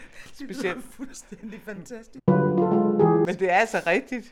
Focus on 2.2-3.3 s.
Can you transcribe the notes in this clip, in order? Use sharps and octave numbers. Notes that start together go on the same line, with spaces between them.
D3 F#3 G3 F4 B4
F4 A4
G#3 F4
E3 G4 G#4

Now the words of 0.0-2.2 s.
specielt. Det lyder fuldstændig fantastisk.